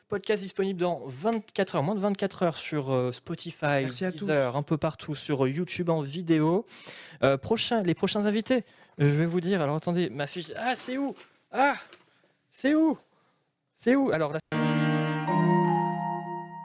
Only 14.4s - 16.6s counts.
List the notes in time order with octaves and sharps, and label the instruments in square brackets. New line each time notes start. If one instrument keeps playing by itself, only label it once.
[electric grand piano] D#3 A#3 [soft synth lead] D4
[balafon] E3 G3 D4 [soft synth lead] F4 [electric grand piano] A#5
[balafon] G#5 A5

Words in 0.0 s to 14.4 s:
Podcast disponible dans 24 heures, moins de 24 heures sur Spotify, Deezer, un peu partout, sur YouTube en vidéo. prochain, les prochains invités. Je vais vous dire, alors attendez, ma fiche. Ah, c'est où? Ah C'est où? C'est où? Alors, la